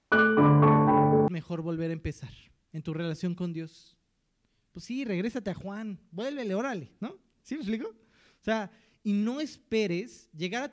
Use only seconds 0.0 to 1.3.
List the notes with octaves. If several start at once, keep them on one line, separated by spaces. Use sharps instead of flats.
A3 D6 F#6
D3 B5 D6
A3 A5 C#6
D3 G5 B5
A3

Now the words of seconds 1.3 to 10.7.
mejor volver a empezar en tu relación con Dios. Pues sí, regrésate a Juan, vuélvele, órale, ¿no? ¿Sí me explico? O sea, y no esperes llegar a